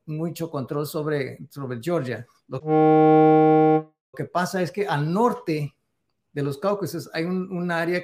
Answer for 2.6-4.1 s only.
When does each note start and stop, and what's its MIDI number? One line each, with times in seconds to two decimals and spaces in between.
2.63 3.76 51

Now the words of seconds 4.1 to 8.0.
que pasa es que al norte de los Cáucasos hay un área